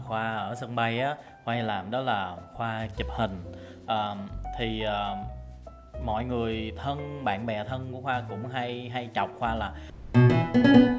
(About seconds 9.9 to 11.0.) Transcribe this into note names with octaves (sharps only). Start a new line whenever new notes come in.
B2
E3
B3
C#4
B3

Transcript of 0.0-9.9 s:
khoa ở sân bay á khoa làm đó là khoa chụp hình. À, thì à, mọi người thân bạn bè thân của khoa cũng hay hay chọc khoa là